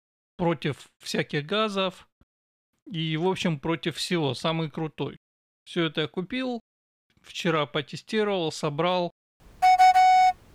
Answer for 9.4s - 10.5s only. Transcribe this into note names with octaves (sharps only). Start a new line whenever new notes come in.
F#5
F#5
F#5